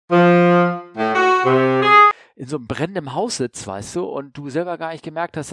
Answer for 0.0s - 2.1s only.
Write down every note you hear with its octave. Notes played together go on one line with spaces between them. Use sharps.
F3
A2
F#4
C3
G#4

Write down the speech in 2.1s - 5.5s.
in so einem brennenden Haus sitzt, weißt du, und du selber gar nicht gemerkt hast,